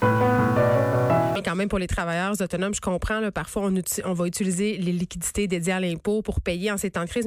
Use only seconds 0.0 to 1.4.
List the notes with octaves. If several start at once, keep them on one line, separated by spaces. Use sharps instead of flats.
A2 B4
B3
A2
B2 D5
C#4
B2
E3 E5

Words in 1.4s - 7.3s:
Mais quand même, pour les travailleurs autonomes, je comprends, là, parfois, on, on va utiliser les liquidités dédiées à l'impôt pour payer en ces temps de crise,